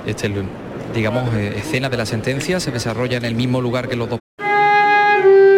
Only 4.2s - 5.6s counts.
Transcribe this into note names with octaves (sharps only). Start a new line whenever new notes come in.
G#4
G4